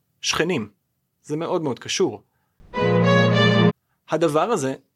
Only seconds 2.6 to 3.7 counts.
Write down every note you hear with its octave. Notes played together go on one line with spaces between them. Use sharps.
A#2 F3 G#3 B4
C#5
D5